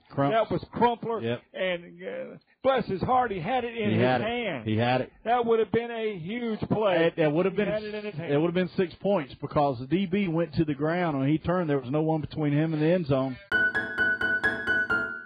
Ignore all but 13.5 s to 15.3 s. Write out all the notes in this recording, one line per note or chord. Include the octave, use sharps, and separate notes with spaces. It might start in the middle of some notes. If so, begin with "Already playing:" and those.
F#6
G#6
F#6
F#6
G#6
F#6
F6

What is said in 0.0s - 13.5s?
Crump. That was Crumpler. Yep. And uh, bless his heart, he had it in He his hand. it. He had it. That would have been a huge play. It, it would have He been had it in his hand. it would have been six points because the DB went to the ground when he turned. There was no one between him and the end zone.